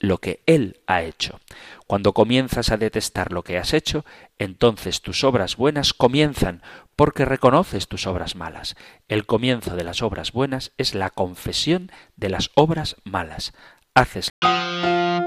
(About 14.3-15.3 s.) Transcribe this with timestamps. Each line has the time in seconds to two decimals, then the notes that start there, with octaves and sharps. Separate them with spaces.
14.43 F3 F#5 D#6
14.83 F4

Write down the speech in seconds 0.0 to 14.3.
lo que Él ha hecho. Cuando comienzas a detestar lo que has hecho, entonces tus obras buenas comienzan, porque reconoces tus obras malas. El comienzo de las obras buenas es la confesión de las obras malas. Haces